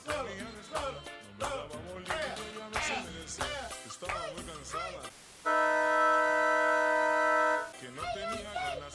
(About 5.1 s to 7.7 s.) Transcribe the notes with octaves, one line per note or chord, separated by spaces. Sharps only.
D#4 A4 B4 E5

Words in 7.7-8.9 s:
que no tenía ganas.